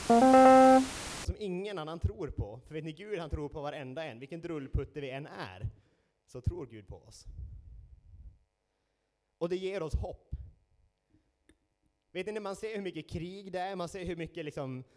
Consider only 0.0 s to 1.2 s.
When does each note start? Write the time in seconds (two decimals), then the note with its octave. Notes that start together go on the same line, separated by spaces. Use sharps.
0.10 A#3
0.22 C4
0.33 C4
0.45 C4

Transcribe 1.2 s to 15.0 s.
som ingen annan tror på. För vet ni, Gud han tror på varenda en, vilken drullputte vi än är, så tror Gud på oss. Och det ger oss hopp. Vet ni, när man ser hur mycket krig det är, man ser hur mycket liksom,